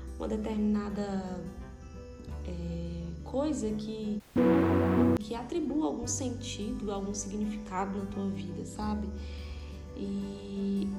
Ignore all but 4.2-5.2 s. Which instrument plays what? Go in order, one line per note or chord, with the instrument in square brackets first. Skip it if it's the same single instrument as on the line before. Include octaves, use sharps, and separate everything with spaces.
[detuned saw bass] F#2 [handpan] B3 E4 B4
[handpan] B3 E4 B4